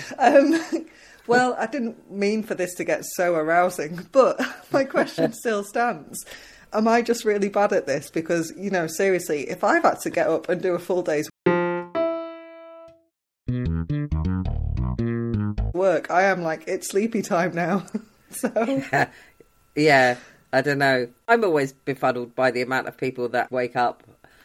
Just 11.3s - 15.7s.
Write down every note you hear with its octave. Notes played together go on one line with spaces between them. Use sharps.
F3
E4
B2
E2
D3
D#2
F#2
D1
B1
A#2
G#2
G#1